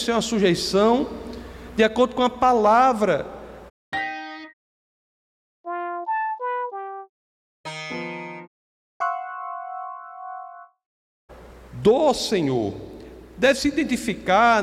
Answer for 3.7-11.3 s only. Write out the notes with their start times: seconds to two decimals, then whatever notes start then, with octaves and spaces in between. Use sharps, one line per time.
3.93 D#4 G5 A#6 B6
5.66 F4
6.07 A5
6.39 B4
6.72 G4
7.65 D#3 D#4
7.90 F3 B3
9.00 F5 F#5 C6 C#6 E6 F#6